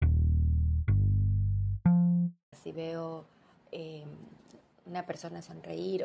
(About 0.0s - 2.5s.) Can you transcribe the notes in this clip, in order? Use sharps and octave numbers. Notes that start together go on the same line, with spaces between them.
D#1
G1
F3